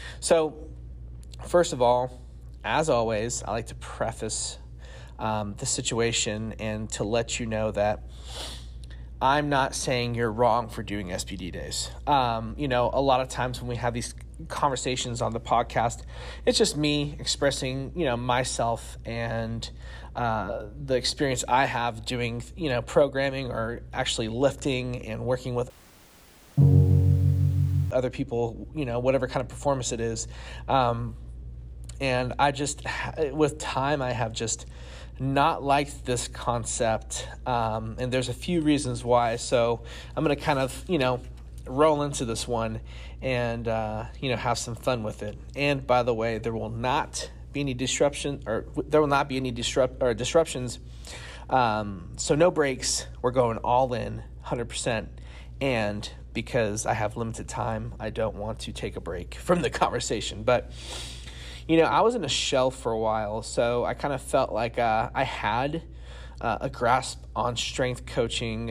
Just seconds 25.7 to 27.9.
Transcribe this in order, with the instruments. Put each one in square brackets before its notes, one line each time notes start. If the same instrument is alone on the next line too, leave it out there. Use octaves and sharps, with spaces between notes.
[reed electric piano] F#2 C#3